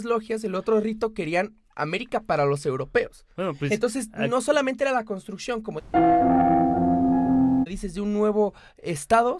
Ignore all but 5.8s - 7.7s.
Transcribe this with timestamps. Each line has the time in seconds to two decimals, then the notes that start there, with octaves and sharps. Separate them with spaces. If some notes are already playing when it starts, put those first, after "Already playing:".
5.94 E3 F5
6.20 F2 F5
6.29 G5
6.36 F5
6.46 E3 G5
6.73 F2 F5
6.99 F2
7.12 G#5
7.25 C3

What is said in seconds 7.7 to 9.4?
dices, de un nuevo estado,